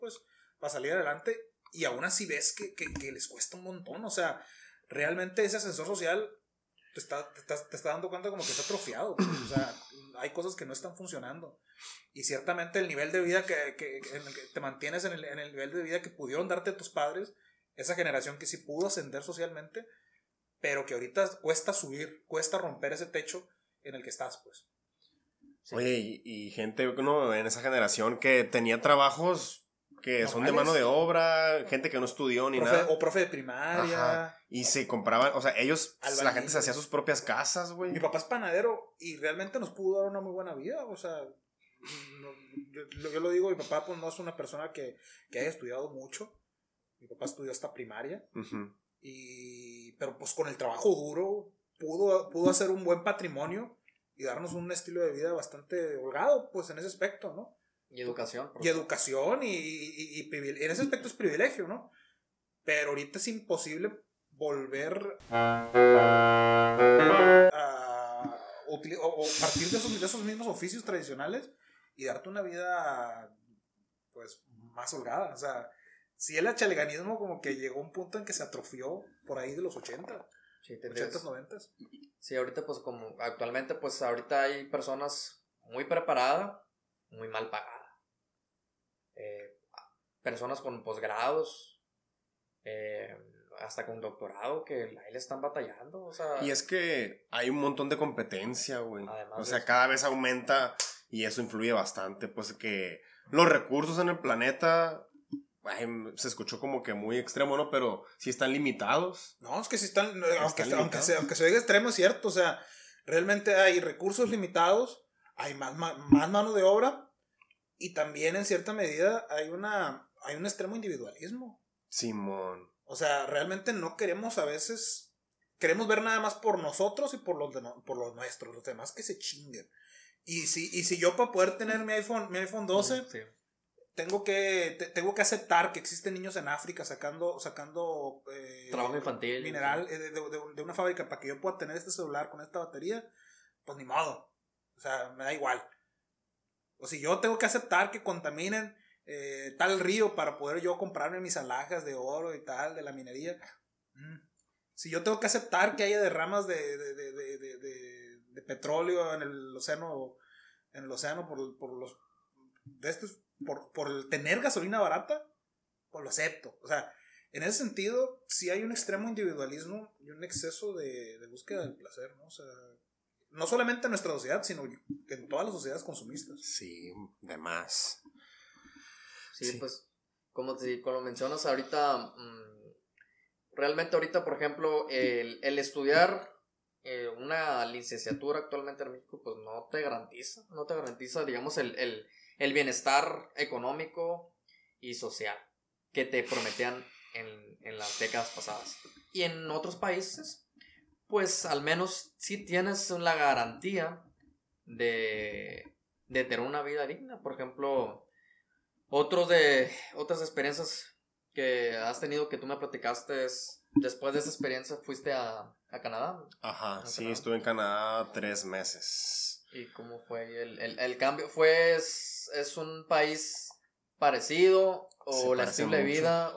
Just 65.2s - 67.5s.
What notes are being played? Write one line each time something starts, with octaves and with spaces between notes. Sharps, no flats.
A#2
B2
A#2
B2
D#3
G3
F#3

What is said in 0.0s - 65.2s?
pues, para salir adelante. Y aún así ves que, que- que les cuesta un montón, o sea, realmente ese ascensor social te está, te te está dando cuenta como que está atrofiado, o sea, hay cosas que no están funcionando. Y ciertamente el nivel de vida que, que- te mantienes en el, en el nivel de vida que pudieron darte tus padres, esa generación que sí pudo ascender socialmente, pero que ahorita cuesta subir, cuesta romper ese techo en el que estás, pues. Oye, y, y gente ¿no? en esa generación que tenía trabajos que son de mano de obra, gente que no estudió ni Profe- nada. o profe de primaria. Ajá. Y se compraban, o sea, ellos, la gente se hacía sus propias casas, güey. Mi papá es panadero y realmente nos pudo dar una muy buena vida. O sea, no- yo, yo lo digo, mi papá pues, no es una persona que, que haya estudiado mucho. Mi papá estudió hasta primaria. Y, pero pues con el trabajo duro pudo, pudo hacer un buen patrimonio y darnos un estilo de vida bastante holgado, pues en ese aspecto, ¿no? Y educación. Y educación y, y- en ese aspecto es privilegio, ¿no? Pero ahorita es imposible volver